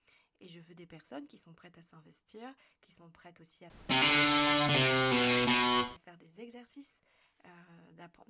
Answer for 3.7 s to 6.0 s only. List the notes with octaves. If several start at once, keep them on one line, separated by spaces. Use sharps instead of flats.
C3
D3
D3
C3
B2
B2